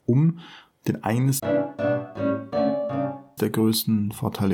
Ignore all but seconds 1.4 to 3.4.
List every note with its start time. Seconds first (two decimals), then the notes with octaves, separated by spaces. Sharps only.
1.42 C#3 E3 G3 D4 E5
1.79 B2 G3 D4 E5
2.15 A2 G3 C#4
2.52 D3 A3 C#4 D5
2.89 C#3 G3 D4